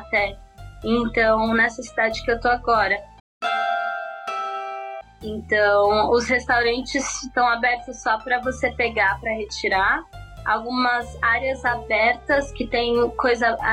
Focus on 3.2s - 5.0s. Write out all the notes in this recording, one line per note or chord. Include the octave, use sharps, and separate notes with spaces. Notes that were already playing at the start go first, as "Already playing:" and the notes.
E5 F5 G5
G4 E5